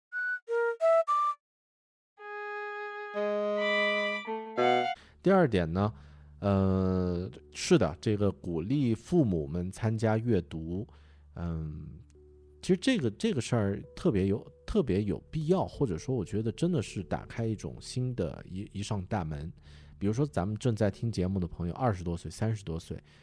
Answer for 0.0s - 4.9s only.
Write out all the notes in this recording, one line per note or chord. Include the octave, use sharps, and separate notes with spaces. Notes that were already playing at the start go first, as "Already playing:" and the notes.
F#6
A#4
E5
D6
G#4
G#3
B5 D6
A3
B2 F5 F#5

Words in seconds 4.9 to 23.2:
第二点呢？呃，是的，这个鼓励父母们参加阅读，嗯，其实这个这个事儿特别有特别有必要，或者说我觉得真的是打开一种新的一一扇大门。比如说，咱们正在听节目的朋友，二十多岁、三十多岁，